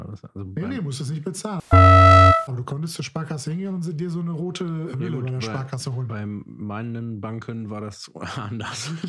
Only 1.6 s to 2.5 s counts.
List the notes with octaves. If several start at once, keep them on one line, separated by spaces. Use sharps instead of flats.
F#2 E5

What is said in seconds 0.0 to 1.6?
Oder? so. Also Nee, beim- nee, musst du es nicht bezahlen.